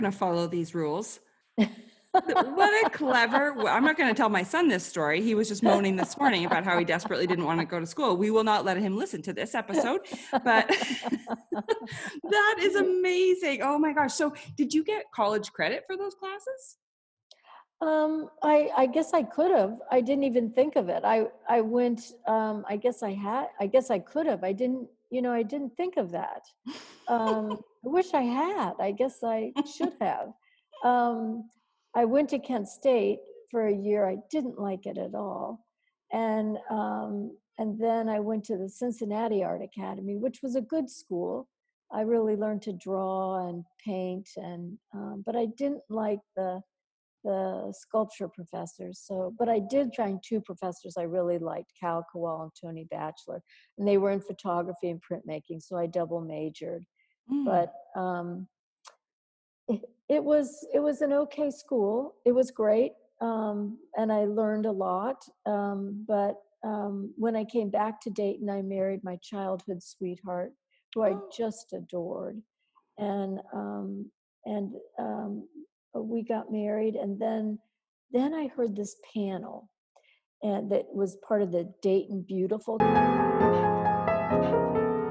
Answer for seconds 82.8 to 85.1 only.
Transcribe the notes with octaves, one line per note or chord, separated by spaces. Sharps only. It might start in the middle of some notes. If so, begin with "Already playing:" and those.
Already playing: E2 C3 F3 A3 G#5
G#5
G#5
G#2 F3 G#3 A5
G#5
G#5
E5
E2 C#3 F3 D#5
A#4
A4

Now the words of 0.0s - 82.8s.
to follow these rules. what a clever i'm not going to tell my son this story he was just moaning this morning about how he desperately didn't want to go to school we will not let him listen to this episode but that is amazing oh my gosh so did you get college credit for those classes um, I, I guess I could have. I didn't even think of it. I, I went, um, I guess I had, I guess I could have. I didn't, you know, I didn't think of that. Um, I wish I had. I guess I should have. Um, I went to Kent State for a year. I didn't like it at all. And, um, and then I went to the Cincinnati Art Academy, which was a good school. I really learned to draw and paint and, um, but I didn't like the, the sculpture professors. So, but I did find two professors I really liked, Cal Kowal and Tony Batchelor, and they were in photography and printmaking. So I double majored. Mm. But um, it, it, was it was an okay school. It was great, um, and I learned a lot. Um, but um, when I came back to Dayton, I married my childhood sweetheart, who I oh. just adored, and um, and um, we got married and then then i heard this panel and that was part of the dayton beautiful